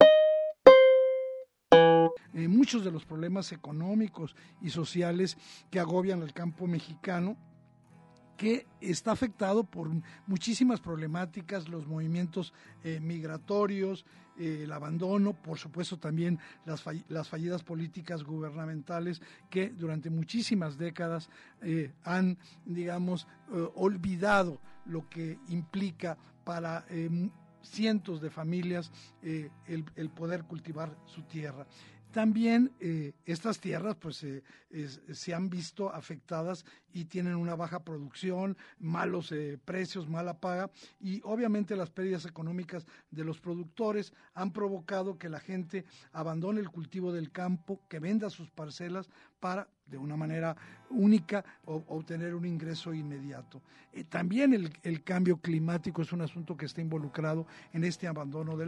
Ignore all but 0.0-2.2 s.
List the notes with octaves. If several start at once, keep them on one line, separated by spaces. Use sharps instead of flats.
D#5
C5
E3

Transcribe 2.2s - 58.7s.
muchos de los problemas económicos y sociales que agobian al campo mexicano que está afectado por muchísimas problemáticas, los movimientos eh, migratorios, eh, el abandono, por supuesto también las, las, fallidas políticas gubernamentales que durante muchísimas décadas eh, han, digamos, olvidado lo que implica para cientos de familias el poder cultivar su tierra. También eh, estas tierras pues eh, se han visto afectadas y tienen una baja producción, malos eh, precios, mala paga y obviamente las pérdidas económicas de los productores han provocado que la gente abandone el cultivo del campo, que venda sus parcelas para de una manera única obtener un ingreso inmediato. también el, el, cambio climático es un asunto que está involucrado en este abandono de